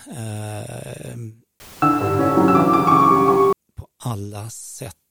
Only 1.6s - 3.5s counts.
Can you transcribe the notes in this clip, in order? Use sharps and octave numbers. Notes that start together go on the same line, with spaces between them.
D3 E6
G2
C#4
F#3
E6
E3 D6
C#3 D6
C#6
C#3 D6
G3
G3 C#6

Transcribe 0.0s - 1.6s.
Eh,